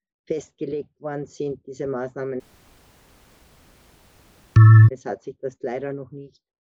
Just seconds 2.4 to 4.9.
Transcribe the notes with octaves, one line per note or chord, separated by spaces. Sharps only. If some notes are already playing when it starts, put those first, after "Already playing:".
A2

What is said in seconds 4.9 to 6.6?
Es hat sich das leider noch nicht